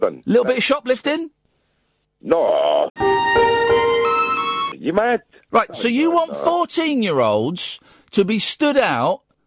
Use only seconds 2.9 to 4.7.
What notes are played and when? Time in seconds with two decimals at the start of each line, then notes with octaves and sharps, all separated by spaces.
3.00 G4 A#5
3.36 A#4
3.69 A#4 C6
4.05 E6
4.40 C#6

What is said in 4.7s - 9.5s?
you mad? Right. So you want fourteen-year-olds to be stood out